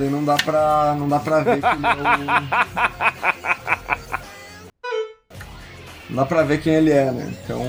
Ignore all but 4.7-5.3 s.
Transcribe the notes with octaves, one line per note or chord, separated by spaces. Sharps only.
B4
A4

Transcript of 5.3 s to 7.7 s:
Não dá pra ver quem ele é, né? Então,